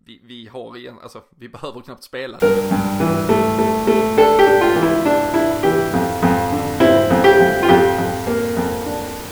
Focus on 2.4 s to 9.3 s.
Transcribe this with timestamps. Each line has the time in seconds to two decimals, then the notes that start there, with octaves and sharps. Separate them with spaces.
2.42 G2 A#4
2.71 G2
3.00 E3
3.29 A3
3.59 A3
3.87 A3
4.17 D4 A4
4.39 G4
4.46 D4
4.61 F4
4.75 E3
4.82 E4
5.05 D4
5.34 D4 E4
5.63 E3 G4
5.93 F2
6.22 F2
6.52 D3
6.80 C4 E4
7.10 F2
7.24 G4
7.40 F2
7.63 F4
7.69 F2 G4
7.98 F2
8.27 A#3
8.56 F2
8.86 D4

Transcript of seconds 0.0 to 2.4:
vi, vi har igen, alltså vi behöver knappt spela